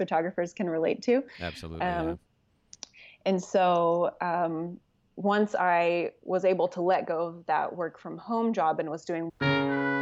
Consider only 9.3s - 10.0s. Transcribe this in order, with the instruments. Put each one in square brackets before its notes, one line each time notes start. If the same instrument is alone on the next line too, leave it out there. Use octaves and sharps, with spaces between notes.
[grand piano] C#3 [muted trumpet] A#4
[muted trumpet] B4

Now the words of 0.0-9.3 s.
photographers can relate to. Absolutely. Um, yeah. And so um, once I was able to let go of that work from home job and was doing